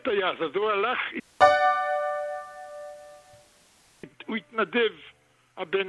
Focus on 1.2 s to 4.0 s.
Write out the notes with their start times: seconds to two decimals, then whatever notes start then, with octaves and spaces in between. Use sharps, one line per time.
1.41 D5 F#5